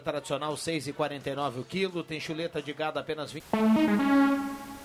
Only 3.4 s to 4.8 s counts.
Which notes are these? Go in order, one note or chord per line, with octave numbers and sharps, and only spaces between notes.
A3
A3
D#4
G#3
C#4